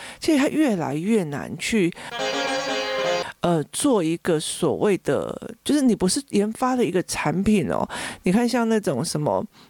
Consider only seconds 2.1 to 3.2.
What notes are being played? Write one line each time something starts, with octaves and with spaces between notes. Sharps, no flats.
A#3
G#3 C4
A#3 C#4
C4
C#4
G#3 C4
G3
F3 G#3